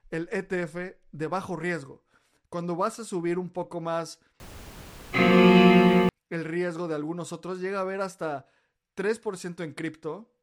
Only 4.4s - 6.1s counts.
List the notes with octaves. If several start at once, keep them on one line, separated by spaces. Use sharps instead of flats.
F3 F#3 A#3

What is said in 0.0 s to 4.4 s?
el ETF de bajo riesgo. Cuando vas a subir un poco más